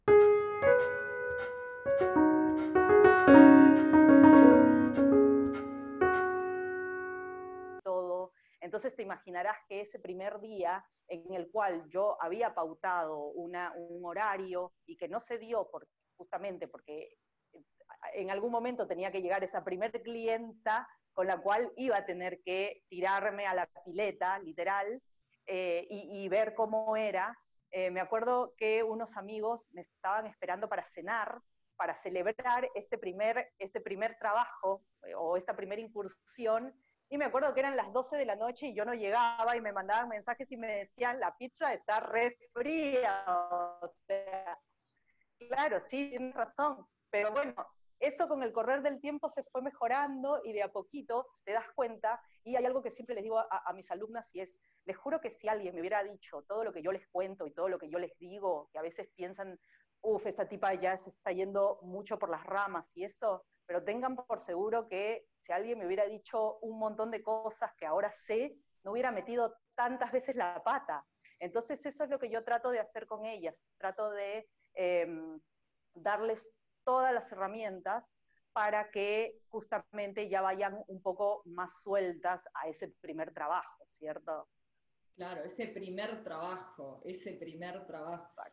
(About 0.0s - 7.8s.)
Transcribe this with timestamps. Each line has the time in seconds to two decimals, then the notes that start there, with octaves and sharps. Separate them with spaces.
0.08 G#4
0.62 C#5
0.67 B4
1.86 C#5
2.01 F#4
2.16 D#4
2.75 F#4
2.89 G#4
3.04 F#4
3.28 C#4
3.34 D#4
3.93 D#4
4.09 C#4
4.23 D#4
4.33 C#4
4.42 B3
4.51 C#4
4.97 C#4
5.12 G#4
6.01 F#4